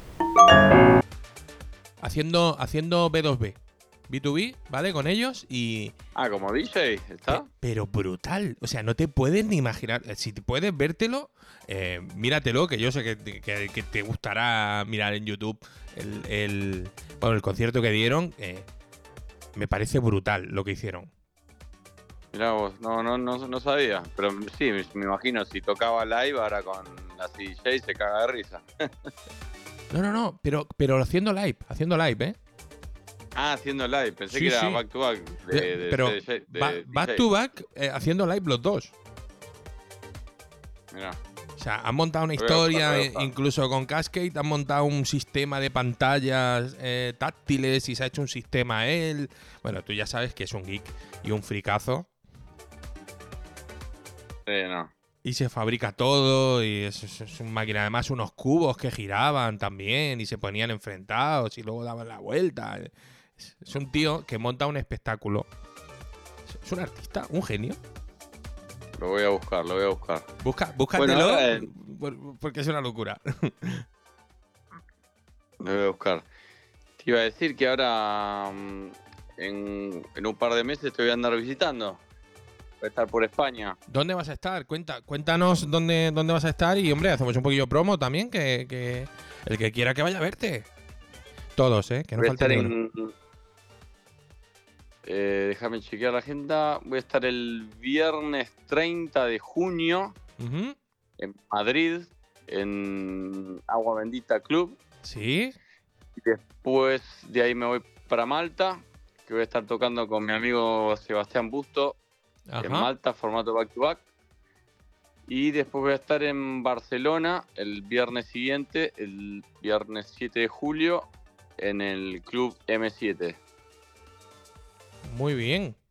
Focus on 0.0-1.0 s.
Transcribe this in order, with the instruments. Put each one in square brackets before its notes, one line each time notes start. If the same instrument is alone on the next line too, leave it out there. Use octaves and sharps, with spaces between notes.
[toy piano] E4
G#4 F5 D6
[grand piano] G1 G#6 F7 [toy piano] E5
[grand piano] A1 B2